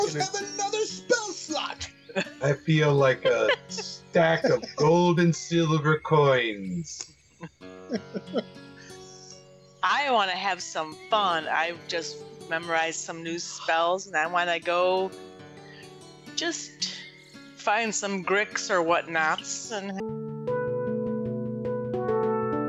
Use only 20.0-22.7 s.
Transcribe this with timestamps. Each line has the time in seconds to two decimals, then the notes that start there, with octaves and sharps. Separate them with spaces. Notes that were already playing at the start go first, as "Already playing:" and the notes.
Already playing: A3 A4
20.09 D3
20.28 D3
20.47 B2 B4
20.68 B2
20.87 A3
21.07 A3
21.25 B2
21.45 B2
21.65 B2 B4
21.85 B2
21.94 F#4
22.04 A3 A4
22.23 A3 A4
22.43 B2
22.53 D4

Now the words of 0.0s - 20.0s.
almost an- have another spell slot. I feel like a stack of gold and silver coins. I want to have some fun. I just memorized some new spells, and I want to go just find some gricks or whatnots and